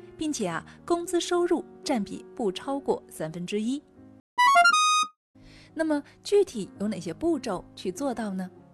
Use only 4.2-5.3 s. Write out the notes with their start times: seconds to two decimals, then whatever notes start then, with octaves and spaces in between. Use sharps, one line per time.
4.38 B5
4.47 C#6
4.56 F5
4.64 F6
4.73 D#6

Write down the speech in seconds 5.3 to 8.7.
那么具体有哪些步骤去做到呢？